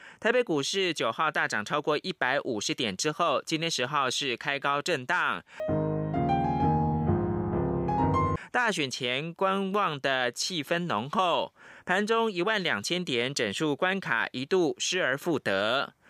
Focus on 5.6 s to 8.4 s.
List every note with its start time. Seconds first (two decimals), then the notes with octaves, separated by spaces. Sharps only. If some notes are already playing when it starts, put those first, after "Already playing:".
Already playing: D#5
5.68 G#1 G#2 D#3
6.14 D#2 C#3 F3 F5
6.29 G5
6.44 G#5
6.60 F1 D#2 D#3 G#5
7.06 A#1 G#2 F3
7.52 C#2 C3 F3
7.88 G#5
7.98 G1 F2 D#3 A#5
8.14 C6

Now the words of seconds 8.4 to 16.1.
大选前观望的气氛浓厚，盘中一万两千点整数关卡一度失而复得。